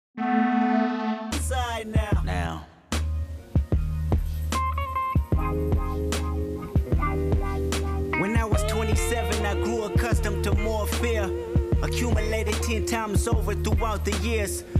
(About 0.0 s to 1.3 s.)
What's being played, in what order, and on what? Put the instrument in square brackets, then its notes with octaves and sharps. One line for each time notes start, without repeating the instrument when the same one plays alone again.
[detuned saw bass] A3 [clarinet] B3